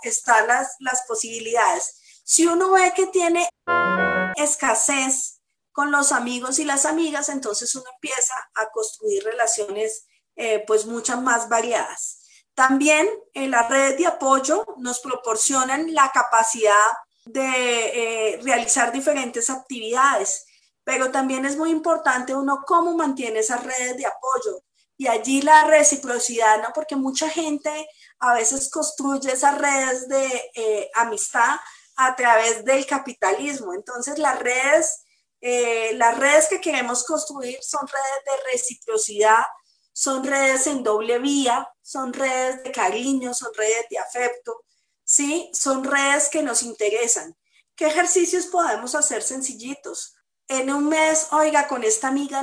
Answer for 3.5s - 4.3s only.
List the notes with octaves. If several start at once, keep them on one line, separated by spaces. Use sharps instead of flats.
E2 F4
F#3
E2 F#4
F#3